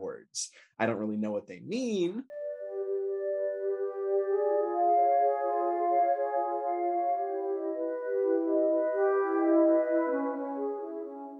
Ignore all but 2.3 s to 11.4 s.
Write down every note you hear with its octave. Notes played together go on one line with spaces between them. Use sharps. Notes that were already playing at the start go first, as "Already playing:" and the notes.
Already playing: D5
B4
G4
G4
D5
B4
G4
G4
D5
G#4
F4
F5
C#5
G#4
F4
F5
C#5
G#4
F4
F5
C#5
G4
E4
D#5
B4
G4
E4
D#5
B4
G4
E4
D#5
B4
E4
C#4
C#4
G#4
E4
C#4